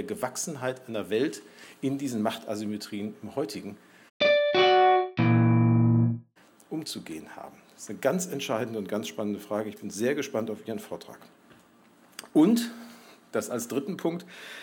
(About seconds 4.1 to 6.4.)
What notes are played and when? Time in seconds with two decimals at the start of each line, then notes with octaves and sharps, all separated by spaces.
4.22 D5
4.55 F#4 D5 F#5
5.19 A#2 E3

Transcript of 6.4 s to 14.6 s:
umzugehen haben. Das ist eine ganz entscheidende und ganz spannende Frage. Ich bin sehr gespannt auf Ihren Vortrag. Und, das als dritten Punkt,